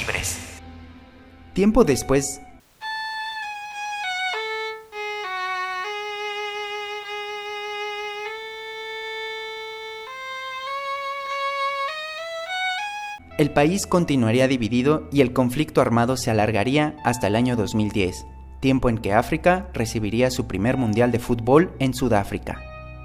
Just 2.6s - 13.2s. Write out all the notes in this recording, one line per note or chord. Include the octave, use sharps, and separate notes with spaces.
A5
G#5
G#5
F#5
A4
G#4
F#4
G#4
G#4
A4
C5
C#5
C#5
D#5
E5
F#5
G#5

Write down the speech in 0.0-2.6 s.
libres. Tiempo después,